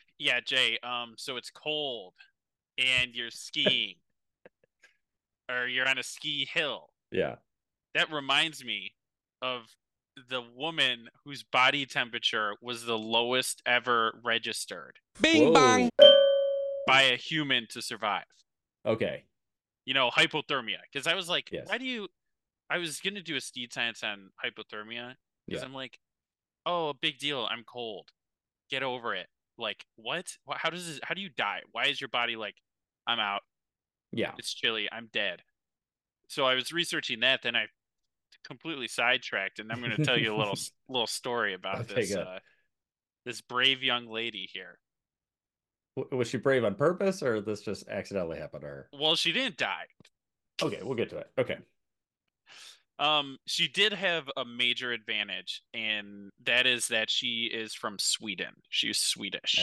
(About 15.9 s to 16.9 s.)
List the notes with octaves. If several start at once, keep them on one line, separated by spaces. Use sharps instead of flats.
C#5 D5 G7